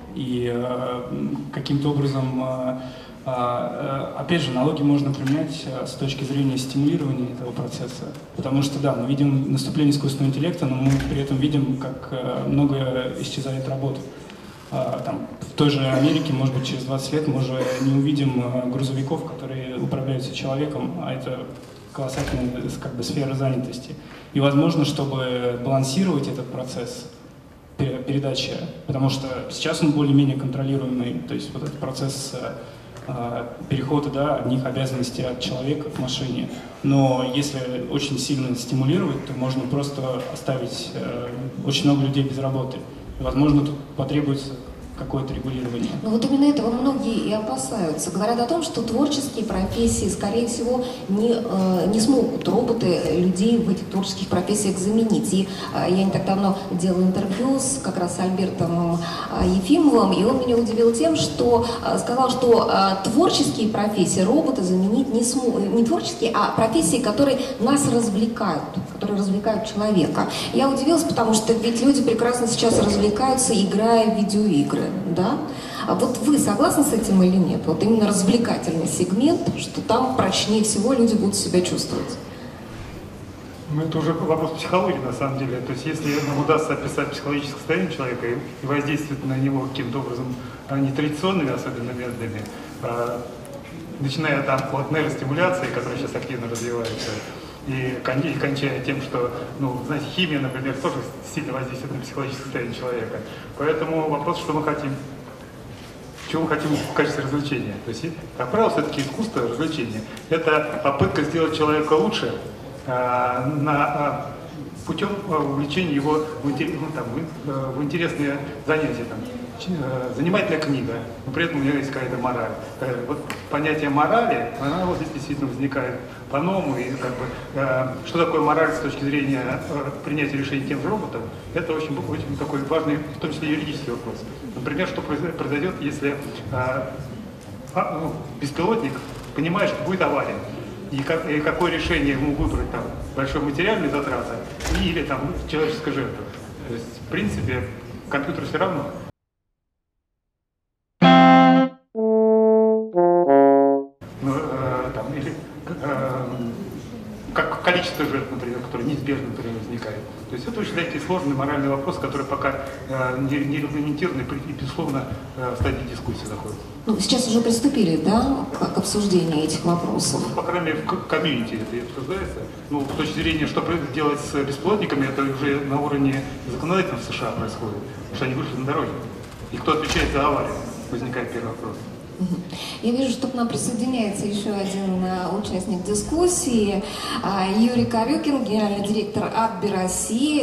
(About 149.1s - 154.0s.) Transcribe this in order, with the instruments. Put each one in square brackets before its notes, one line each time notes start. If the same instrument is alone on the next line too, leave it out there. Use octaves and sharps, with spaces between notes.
[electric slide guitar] F3 E5 [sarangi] C4
[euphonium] A3
F3
C#3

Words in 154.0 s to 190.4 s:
ну, э, там, или э, как количество жертв, например, которые неизбежно например, возникает. То есть это очень такие сложный моральный вопрос, который пока э, не, не регламентирован и, безусловно, э, в стадии дискуссии находится. Ну, сейчас уже приступили, да, к, к обсуждению этих вопросов? Ну, по крайней мере, в комьюнити это обсуждается. Ну, с точки зрения, что делать с бесплотниками, это уже на уровне законодательства в США происходит, потому что они вышли на дороге. И кто отвечает за аварию, возникает первый вопрос. Я вижу, что к нам присоединяется еще один э, участник дискуссии, а, Юрий Корюкин, генеральный директор Адби России.